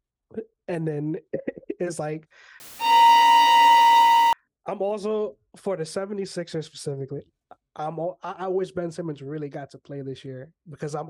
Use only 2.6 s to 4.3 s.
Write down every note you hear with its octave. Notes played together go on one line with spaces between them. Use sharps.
A#5 B5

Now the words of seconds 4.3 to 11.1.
I'm also for the 76ers specifically. I'm all, I, I wish Ben Simmons really got to play this year because I'm